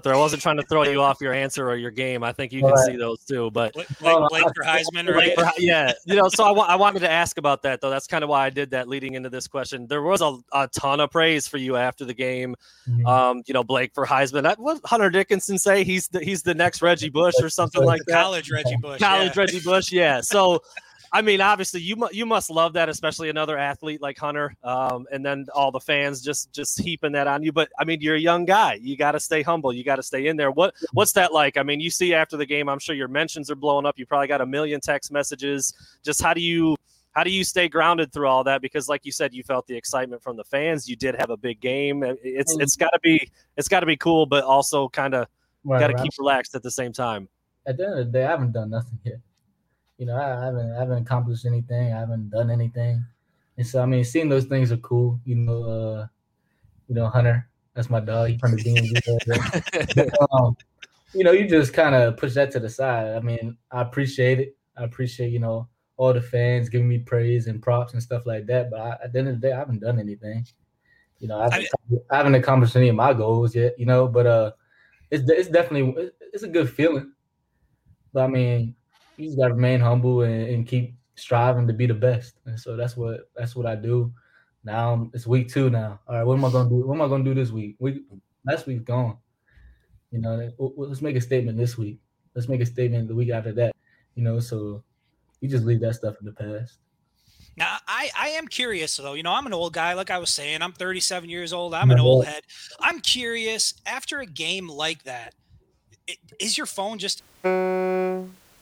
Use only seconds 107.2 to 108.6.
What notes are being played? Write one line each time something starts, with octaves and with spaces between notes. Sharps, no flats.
F#3